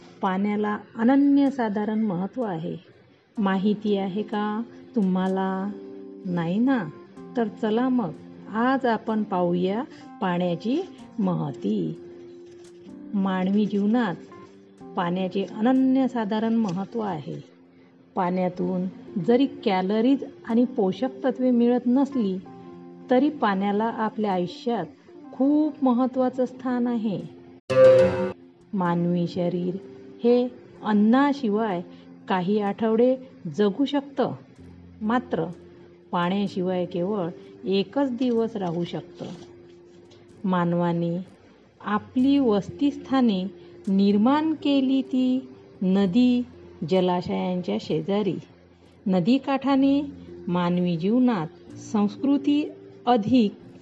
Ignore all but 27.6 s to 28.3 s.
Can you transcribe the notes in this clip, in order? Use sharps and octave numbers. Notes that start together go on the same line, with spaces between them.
C3
B2
F#2